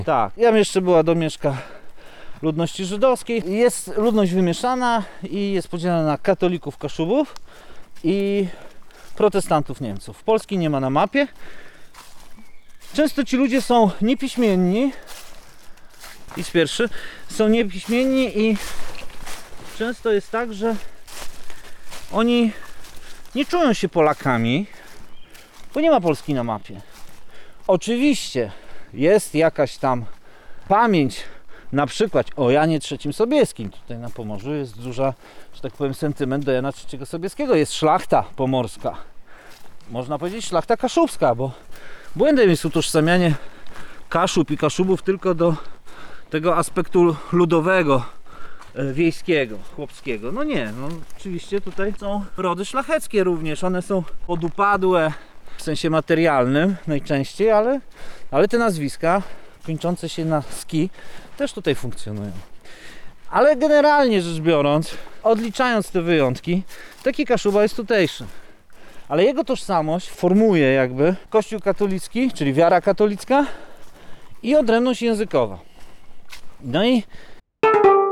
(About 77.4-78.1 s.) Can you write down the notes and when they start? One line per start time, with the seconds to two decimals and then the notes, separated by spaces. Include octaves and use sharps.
77.63 A4
77.74 G#4
77.84 G4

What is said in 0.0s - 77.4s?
Tak, tam jeszcze była domieszka ludności żydowskiej. Jest ludność wymieszana i jest podzielona na katolików Kaszubów i protestantów Niemców. Polski nie ma na mapie. Często ci ludzie są niepiśmienni. I pierwszy są niepiśmienni i często jest tak, że oni nie czują się Polakami, bo nie ma Polski na mapie. Oczywiście jest jakaś tam pamięć, na przykład o Janie III Sobieskim. Tutaj na Pomorzu jest duża, że tak powiem, sentyment do Jana III Sobieskiego. Jest szlachta pomorska. Można powiedzieć szlachta kaszubska, bo błędem jest utożsamianie Kaszub i Kaszubów tylko do tego aspektu ludowego, wiejskiego, chłopskiego. No nie, no oczywiście tutaj są rody szlacheckie również. One są podupadłe w sensie materialnym najczęściej, ale, ale te nazwiska kończące się na ski też tutaj funkcjonują. Ale generalnie rzecz biorąc, odliczając te wyjątki, taki Kaszuba jest tutejszy. Ale jego tożsamość formuje jakby Kościół katolicki, czyli wiara katolicka i odrębność językowa. No i